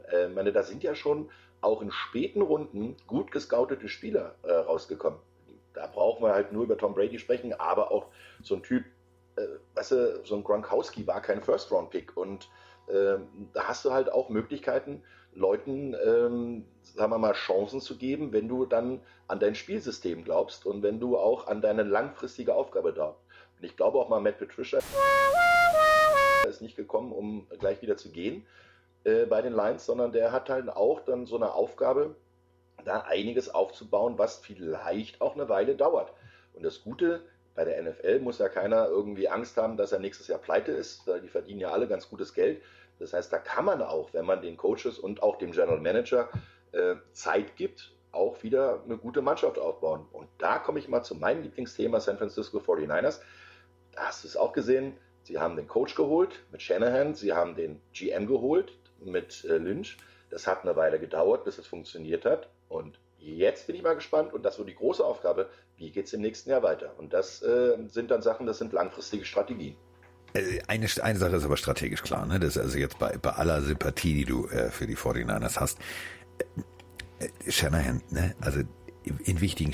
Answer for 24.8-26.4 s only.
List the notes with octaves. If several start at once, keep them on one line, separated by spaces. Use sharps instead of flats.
C#5
F5
D#5
C#5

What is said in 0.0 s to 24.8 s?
Äh, meine, da sind ja schon auch in späten Runden gut gescoutete Spieler äh, rausgekommen. Da brauchen wir halt nur über Tom Brady sprechen, aber auch so ein Typ, äh, weißt du, so ein Gronkowski war kein First-Round-Pick und ähm, da hast du halt auch Möglichkeiten, Leuten, ähm, sagen wir mal, Chancen zu geben, wenn du dann an dein Spielsystem glaubst und wenn du auch an deine langfristige Aufgabe glaubst. Und ich glaube auch mal, Matt Patricia